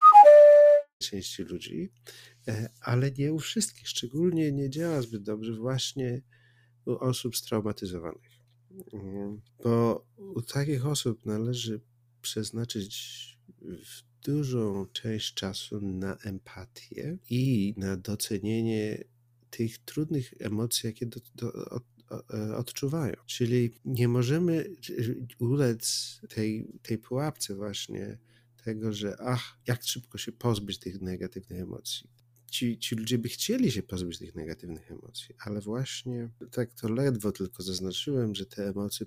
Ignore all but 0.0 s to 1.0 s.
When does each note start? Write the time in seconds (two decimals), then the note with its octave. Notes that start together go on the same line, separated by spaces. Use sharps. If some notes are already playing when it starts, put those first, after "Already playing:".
0.02 D#6
0.13 G#5
0.24 D5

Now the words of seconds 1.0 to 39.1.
części ludzi, e, ale nie u wszystkich. Szczególnie nie działa zbyt dobrze właśnie u osób straumatyzowanych. Bo u takich osób należy przeznaczyć dużą część czasu na empatię i na docenienie tych trudnych emocji, jakie do, do, od, e, odczuwają. Czyli nie możemy ulec tej, tej pułapce właśnie tego, że ach, jak szybko się pozbyć tych negatywnych emocji ci, ci ludzie by chcieli się pozbyć tych negatywnych emocji, ale właśnie tak to ledwo tylko zaznaczyłem, że te emocje